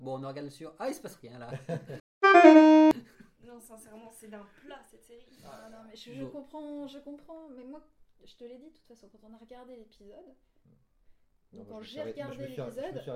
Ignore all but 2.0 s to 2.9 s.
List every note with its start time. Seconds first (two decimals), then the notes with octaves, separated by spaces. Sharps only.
2.24 G4
2.34 F4
2.44 D#4
2.55 D#4